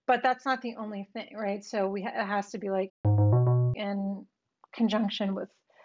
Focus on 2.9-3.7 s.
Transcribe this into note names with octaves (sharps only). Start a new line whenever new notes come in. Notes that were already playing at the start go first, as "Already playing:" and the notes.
G#2
G#2
B2
B2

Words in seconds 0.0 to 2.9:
but that's not the only thing right so we ha- it has to be like